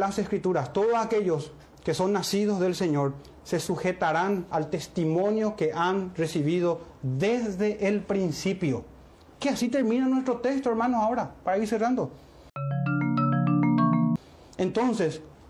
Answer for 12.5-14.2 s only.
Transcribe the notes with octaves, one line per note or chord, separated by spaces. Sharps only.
C#3
F3
D4 F6
A#3
C#3 E6
F3
D4
A#3
E3 C#6
A#3